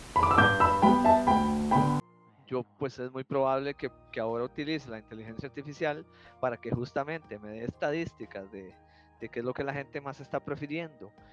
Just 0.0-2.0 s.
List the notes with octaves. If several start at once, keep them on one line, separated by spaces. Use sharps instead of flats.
B5
D6
E6
G2 D6 G6
B5 E6
G3 B3 G5 B5
E5 A5
D2 G5 B5
D3 B3 G5 B5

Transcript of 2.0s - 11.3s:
yo pues es muy probable que, que ahora utilice la inteligencia artificial para que justamente me dé estadísticas de, de qué es lo que la gente más está prefiriendo